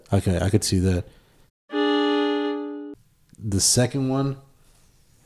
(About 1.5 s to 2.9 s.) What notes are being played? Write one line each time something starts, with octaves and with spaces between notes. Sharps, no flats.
D4 G#4